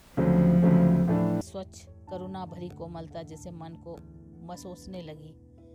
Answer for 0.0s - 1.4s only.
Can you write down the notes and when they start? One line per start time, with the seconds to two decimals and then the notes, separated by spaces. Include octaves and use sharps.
0.17 D2 C#3 F3 F#3 A3 C4
0.62 D2 C#3 F#3 A3 C4
1.07 A2 E3 A3 D4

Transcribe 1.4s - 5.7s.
स्वच्छ, करुणा भरी कोमलता जैसे मन को मसोसने लगी।